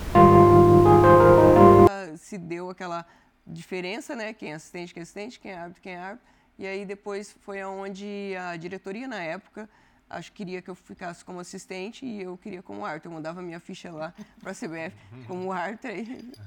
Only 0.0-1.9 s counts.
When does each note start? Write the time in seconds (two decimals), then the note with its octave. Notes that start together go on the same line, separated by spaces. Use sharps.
0.15 G#2 D#3 G3 F4
0.86 G#4
1.04 C5
1.20 A#4
1.38 D#4
1.56 G#2 G3 A#3 F4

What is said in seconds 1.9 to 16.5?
se deu aquela diferença, né? Quem é assistente, quem é assistente, quem é árbitro, quem é árbitro. E aí, depois, foi aonde a diretoria, na época, acho que queria que eu ficasse como assistente e eu queria como árbitro. Eu mandava minha ficha lá para a CBF como árbitro e